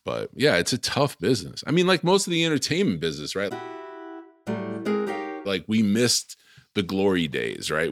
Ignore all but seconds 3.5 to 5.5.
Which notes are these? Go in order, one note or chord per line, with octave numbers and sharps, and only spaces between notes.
E4 F#4 G4
A2 F#3 G3 A3
G#3 C4 G#4 A#4
D#4 G4 A#4 C#5 F5 G5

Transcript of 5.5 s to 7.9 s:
Like we missed the glory days, right?